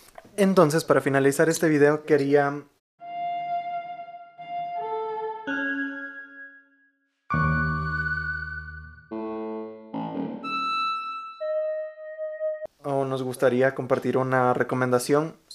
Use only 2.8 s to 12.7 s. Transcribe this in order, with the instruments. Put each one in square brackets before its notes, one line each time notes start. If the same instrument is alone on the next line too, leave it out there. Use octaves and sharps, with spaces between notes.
[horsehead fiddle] F5
F5
A4
[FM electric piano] C#4 [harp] F6 F#6 [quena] G#6
[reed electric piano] D#2 C#6 D6 [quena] F#6
[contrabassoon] A2
A1
D#1
[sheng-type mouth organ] E6
[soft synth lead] D#5